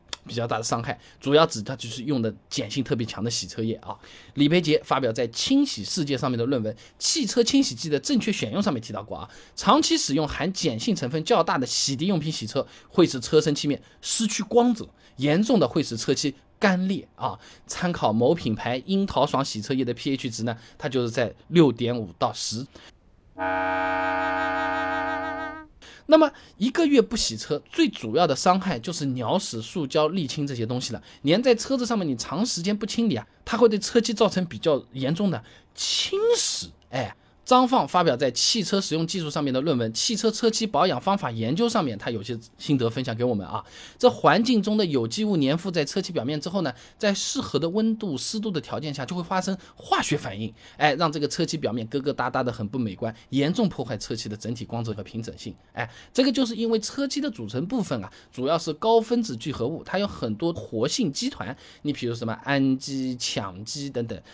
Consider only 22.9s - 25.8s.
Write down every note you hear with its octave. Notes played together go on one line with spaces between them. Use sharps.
F#2 D#4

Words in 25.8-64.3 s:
那么一个月不洗车，最主要的伤害就是鸟屎、塑胶、沥青这些东西了，粘在车子上面，你长时间不清理啊，它会对车漆造成比较严重的侵蚀。哎。张放发表在汽车使用技术上面的论文《汽车车漆保养方法研究》上面，他有些心得分享给我们啊。这环境中的有机物粘附在车漆表面之后呢，在适合的温度、湿度的条件下，就会发生化学反应，哎，让这个车漆表面疙疙瘩瘩的很不美观，严重破坏车漆的整体光泽和平整性。哎，这个就是因为车漆的组成部分啊，主要是高分子聚合物，它有很多活性基团，你比如什么氨基、羟基等等，